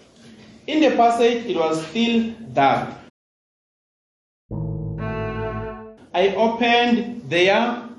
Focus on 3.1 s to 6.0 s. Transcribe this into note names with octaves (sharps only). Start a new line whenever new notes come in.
G#1 A2 D#3
A3 F#4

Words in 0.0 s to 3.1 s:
In the passage, it was still dark.